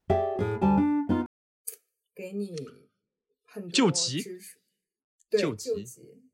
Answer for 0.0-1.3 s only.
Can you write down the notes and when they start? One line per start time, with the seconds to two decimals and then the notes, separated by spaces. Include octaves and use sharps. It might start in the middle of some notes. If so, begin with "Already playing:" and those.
0.10 G4 G#4 D5 E5 G5
0.39 A2 G#4
0.61 D2 G3 G#5 A5
0.77 D4
1.09 B3 D#4 F4